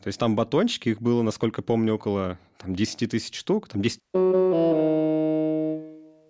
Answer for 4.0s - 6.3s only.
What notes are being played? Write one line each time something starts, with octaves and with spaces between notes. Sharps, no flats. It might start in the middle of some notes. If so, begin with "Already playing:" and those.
F#3
F#3
E3
D#3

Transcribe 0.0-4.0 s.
То есть там батончики, их было, насколько помню, около там, 10 тысяч штук, там 10